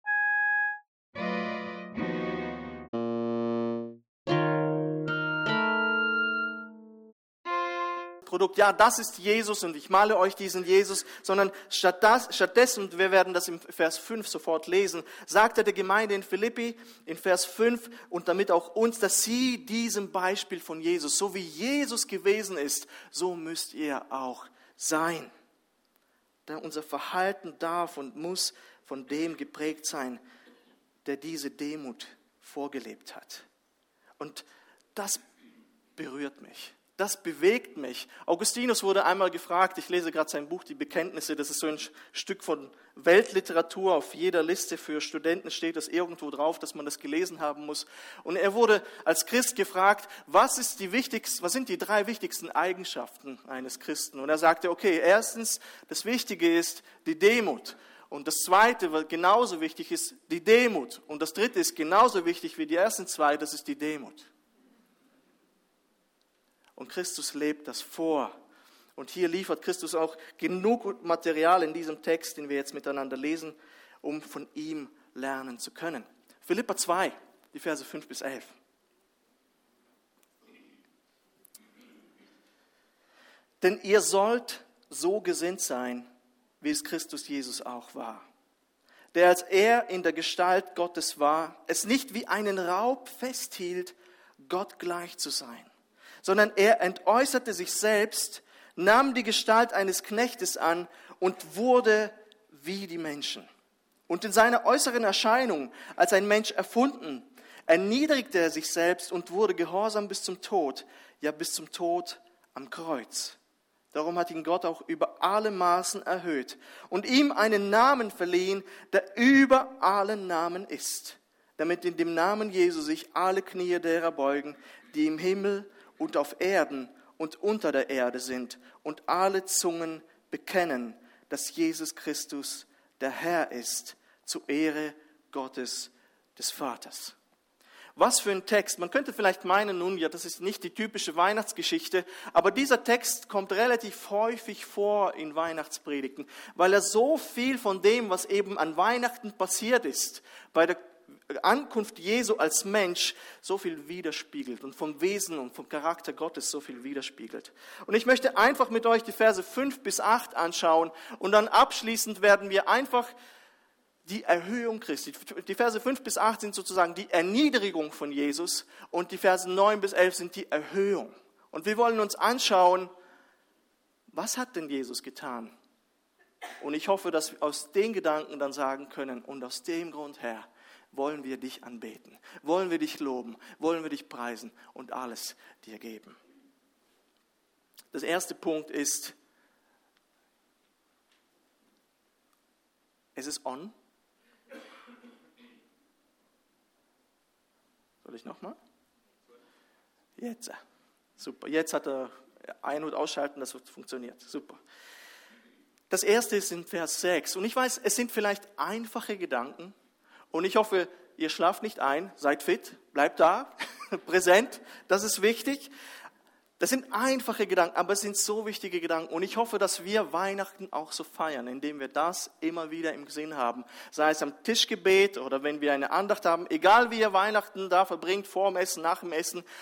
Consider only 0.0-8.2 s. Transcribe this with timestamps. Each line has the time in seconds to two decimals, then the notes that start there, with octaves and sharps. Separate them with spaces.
0.06 G#5
1.15 F#3 A3 F4 B4 D5 D#5
1.96 D#2 F3 B3 D#4 F#4
2.93 A#2
4.27 D#3 F4 C#5
5.08 D#4 F6
5.46 A3 A#4 B5
7.46 F4 C5